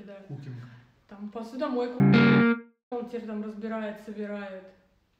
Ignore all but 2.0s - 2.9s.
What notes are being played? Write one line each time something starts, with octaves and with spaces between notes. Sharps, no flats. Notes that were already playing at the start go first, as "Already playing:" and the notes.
Already playing: C#3 G3
A#3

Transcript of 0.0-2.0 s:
да. Кукинг. Там посудомойку